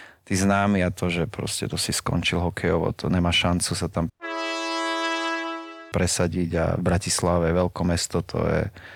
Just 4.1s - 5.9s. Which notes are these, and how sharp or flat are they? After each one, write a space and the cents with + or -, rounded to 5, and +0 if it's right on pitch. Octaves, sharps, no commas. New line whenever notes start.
E4 +0 G#4 +0 C#5 +0